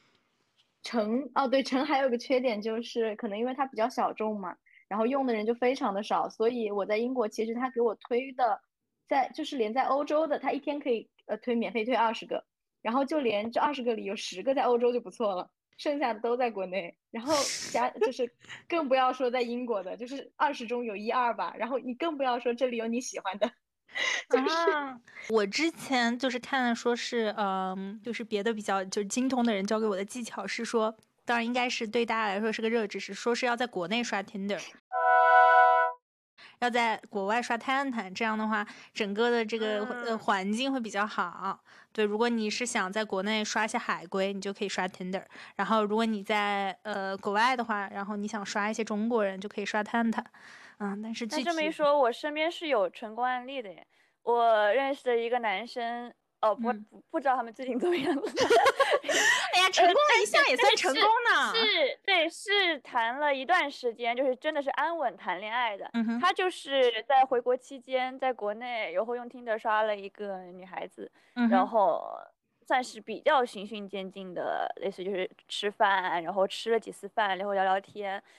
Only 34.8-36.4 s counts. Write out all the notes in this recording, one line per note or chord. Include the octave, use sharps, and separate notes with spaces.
B4 E5 F#5